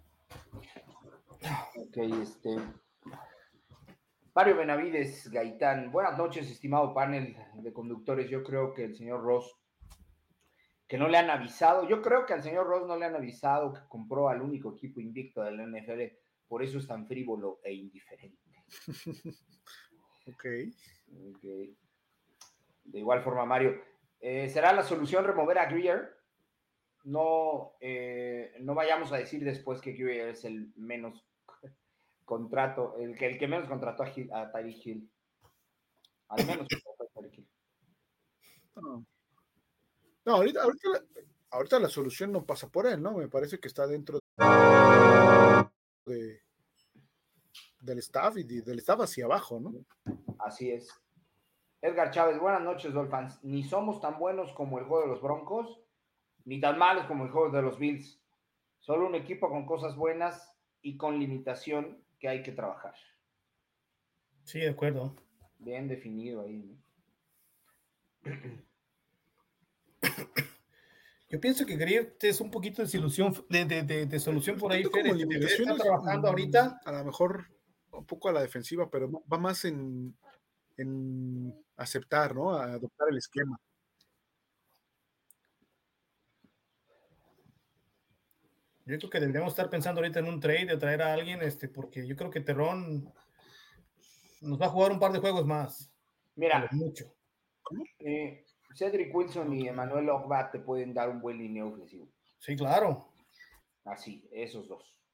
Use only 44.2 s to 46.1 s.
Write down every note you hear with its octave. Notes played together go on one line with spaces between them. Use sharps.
G#2 B2 G3 A#4 C#5 D6